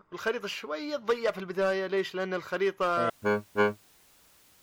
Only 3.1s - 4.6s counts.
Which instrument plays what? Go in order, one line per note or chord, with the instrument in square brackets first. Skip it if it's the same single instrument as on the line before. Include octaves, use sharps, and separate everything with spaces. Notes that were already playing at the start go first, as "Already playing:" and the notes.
[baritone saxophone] G#2
G#2